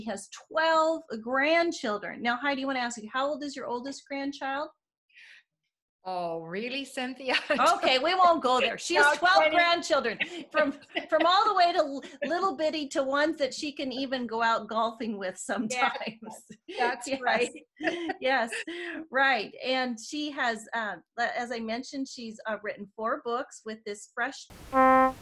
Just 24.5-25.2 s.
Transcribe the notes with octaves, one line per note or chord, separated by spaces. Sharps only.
C4